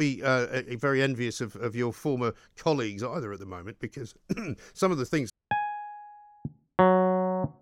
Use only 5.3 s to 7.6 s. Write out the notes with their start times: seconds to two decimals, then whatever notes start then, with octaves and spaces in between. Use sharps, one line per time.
5.51 G#5
6.79 F#3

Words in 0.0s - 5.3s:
be uh, uh, very envious of, of your former colleagues either at the moment because some of the things